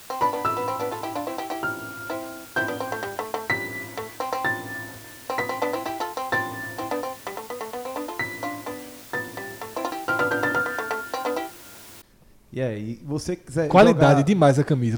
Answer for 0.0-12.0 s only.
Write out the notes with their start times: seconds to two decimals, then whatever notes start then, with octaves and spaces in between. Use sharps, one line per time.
0.10 C4
0.21 B3 D4 B5
0.33 B3 D4
0.45 A3 E6
0.57 B3
0.68 C4
0.80 B3 D4
0.91 F4 A4
1.03 E4 G4
1.15 D4 F4
1.27 C4 E4
1.38 E4 G4
1.50 E4 G4
1.63 F6
2.10 C4 E4
2.56 C4 E4 G6
2.68 B3 D4
2.80 C4
2.92 A3
3.03 G3
3.19 A3
3.34 A3
3.50 G3 B6
3.97 A3
4.20 C4
4.33 C4
4.45 A6
5.30 C4
5.38 B3 B6
5.49 C4
5.62 B3 D4
5.73 C4 E4
5.86 E4 G4
6.00 F4 A4
6.17 C4
6.32 C4 A6
6.78 C4 E4
6.91 B3 D4
7.03 C4
7.27 G3
7.37 A3
7.50 B3
7.61 A3
7.73 B3
7.85 C4
7.96 B3 D4
8.08 F4 A4
8.19 B6
8.43 D4 F4
8.66 B3 D4
9.13 B3 A6
9.37 G3
9.61 A3
9.76 C4 E4
9.85 F4
9.92 E4 G4
10.08 C4 E4 F6
10.19 B3 D4 F6
10.31 B3 D4 G6
10.43 B3 D4 A6
10.55 B3 F6
10.66 B3
10.79 A3
10.91 A3
11.14 C4
11.25 B3 D4
11.36 E4 G4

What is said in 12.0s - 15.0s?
E aí, você quiser. Qualidade jogar- demais a camisa.